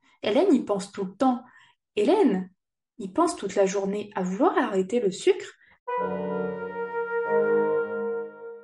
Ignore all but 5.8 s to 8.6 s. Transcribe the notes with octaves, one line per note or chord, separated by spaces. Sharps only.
B4
F#2 D3 F#3 A#4
G#2 D#3 G#3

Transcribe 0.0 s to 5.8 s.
Hélène y pense tout le temps. Hélène y pense toute la journée à vouloir arrêter le sucre.